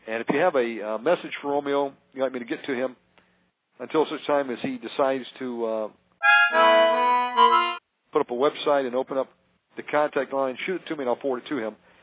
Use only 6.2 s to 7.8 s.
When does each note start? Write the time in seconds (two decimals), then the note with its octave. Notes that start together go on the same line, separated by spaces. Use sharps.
6.24 F5 G#5
6.53 A3 B3 E4
6.90 B3
7.37 A#3 B5 C6
7.51 F4 E6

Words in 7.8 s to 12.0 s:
put up a website and open up the contact line, shoot it to me and I'll forward it to him.